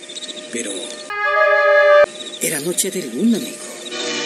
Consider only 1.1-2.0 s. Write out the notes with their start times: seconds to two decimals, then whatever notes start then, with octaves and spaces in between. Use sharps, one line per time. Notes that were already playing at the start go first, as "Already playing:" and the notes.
Already playing: G#4
1.26 D5
1.35 D#5
1.45 D5
1.88 G4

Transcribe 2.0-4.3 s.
era noche de luna, amigo.